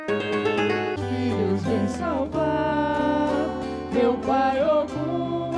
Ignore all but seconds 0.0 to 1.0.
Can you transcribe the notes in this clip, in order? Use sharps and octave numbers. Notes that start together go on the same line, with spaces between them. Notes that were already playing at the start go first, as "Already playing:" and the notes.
Already playing: D#4
G#2 C#5
C5
G#2 C#5
A4
G#2 G#4
F#4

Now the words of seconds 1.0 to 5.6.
filhos vem salvar. Meu pai Ogum